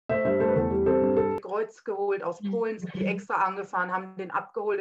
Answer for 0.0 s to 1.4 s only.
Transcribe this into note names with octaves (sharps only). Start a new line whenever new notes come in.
A3 C5 E5
G2 C5 E5
A3 A4 C5
B4
E2 A4
G3
C4 A4 C5
G2
A4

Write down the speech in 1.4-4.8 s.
Kreuz geholt aus mhm. Polen, sind die extra angefahren, haben den abgeholt